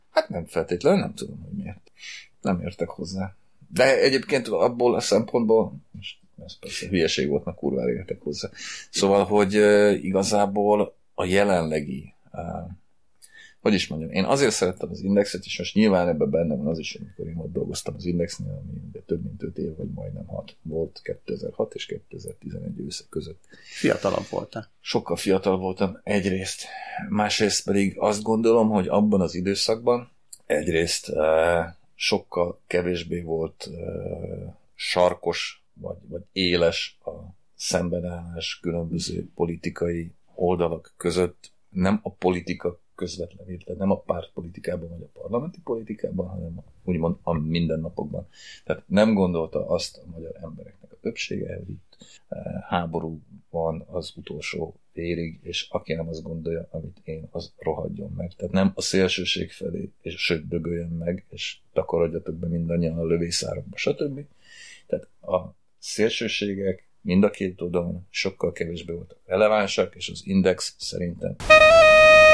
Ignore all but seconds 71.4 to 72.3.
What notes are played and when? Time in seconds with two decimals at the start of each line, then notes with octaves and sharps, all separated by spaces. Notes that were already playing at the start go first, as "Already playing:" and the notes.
71.50 D#5
71.60 D#5
71.71 E5
71.82 D#5